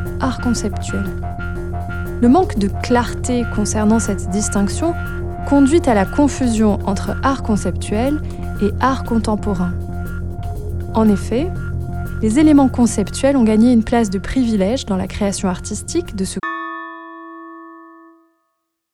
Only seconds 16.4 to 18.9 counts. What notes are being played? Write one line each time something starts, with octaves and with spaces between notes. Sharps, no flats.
E4 C#6 D#6 A6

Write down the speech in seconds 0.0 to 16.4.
art conceptuel. Le manque de clarté concernant cette distinction conduit à la confusion entre art conceptuel et art contemporain. En effet, les éléments conceptuels ont gagné une place de privilège dans la création artistique de ce